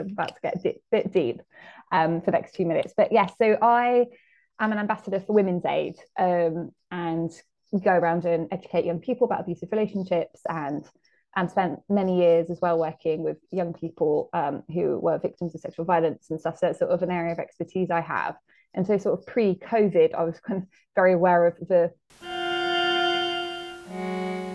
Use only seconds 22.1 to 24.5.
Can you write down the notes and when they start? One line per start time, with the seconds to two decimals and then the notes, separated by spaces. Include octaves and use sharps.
22.25 F4 F5 F#5 F6 G6 A6
23.87 F#3 G#3 F#4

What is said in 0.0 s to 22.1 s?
I'm about to get a di- bit deep um, for the next two minutes. But yes, so I am an ambassador for Women's Aid um, and go around and educate young people about abusive relationships and and spent many years as well working with young people um, who were victims of sexual violence and stuff. So that's sort of an area of expertise I have. And so, sort of pre-COVID, I was kind of very aware of the